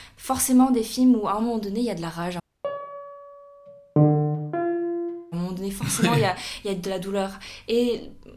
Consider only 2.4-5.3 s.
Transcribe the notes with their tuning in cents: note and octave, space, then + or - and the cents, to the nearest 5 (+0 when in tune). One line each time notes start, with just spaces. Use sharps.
C#5 +40
D3 +30
F4 -30